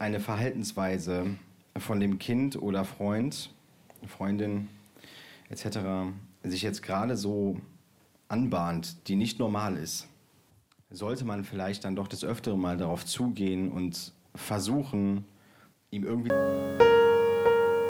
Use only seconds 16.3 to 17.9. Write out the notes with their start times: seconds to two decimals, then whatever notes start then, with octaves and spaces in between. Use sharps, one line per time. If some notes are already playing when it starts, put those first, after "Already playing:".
Already playing: F#2 C#3 G#3 C#5
16.80 A#4
17.46 A#4